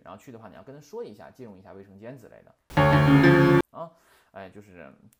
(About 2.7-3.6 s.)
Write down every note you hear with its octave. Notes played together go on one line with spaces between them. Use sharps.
D2 C#5
D2
C#3
F3